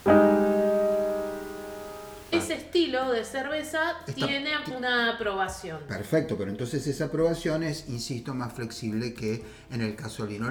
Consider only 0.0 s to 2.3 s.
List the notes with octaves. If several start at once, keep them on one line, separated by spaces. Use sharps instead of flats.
G3 G#3 D#4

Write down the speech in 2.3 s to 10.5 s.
Ese estilo de cerveza Está- tiene una aprobación. Perfecto, pero entonces esa aprobación es, insisto, más flexible que en el caso del vino.